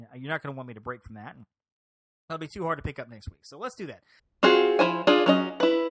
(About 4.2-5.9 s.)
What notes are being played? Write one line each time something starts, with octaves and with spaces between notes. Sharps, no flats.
C4 F4 F#4 G#4
F3 E4 C5 G#5
D4 F4 G#4 D5
F#3 C#4 D#5
E4 B4